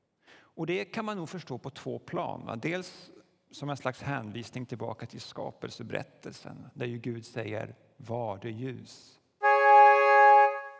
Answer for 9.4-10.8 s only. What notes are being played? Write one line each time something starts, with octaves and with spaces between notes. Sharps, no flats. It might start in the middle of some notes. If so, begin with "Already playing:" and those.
G#4 C#5 G#5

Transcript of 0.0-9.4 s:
Och det kan man nog förstå på två plan. Dels som en slags hänvisning tillbaka till skapelseberättelsen där ju Gud säger var det ljus